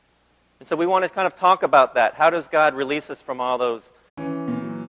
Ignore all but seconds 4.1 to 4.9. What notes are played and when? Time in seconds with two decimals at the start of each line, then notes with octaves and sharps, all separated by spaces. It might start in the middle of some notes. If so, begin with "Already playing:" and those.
4.17 E3 C#4
4.48 A#2
4.62 F#3